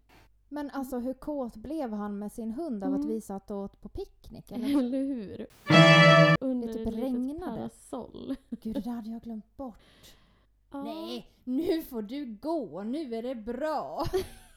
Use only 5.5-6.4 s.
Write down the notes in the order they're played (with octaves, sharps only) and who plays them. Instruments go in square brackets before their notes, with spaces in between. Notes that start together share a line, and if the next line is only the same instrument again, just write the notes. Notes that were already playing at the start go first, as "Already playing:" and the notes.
[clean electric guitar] D#3 [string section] E3 E5 [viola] D5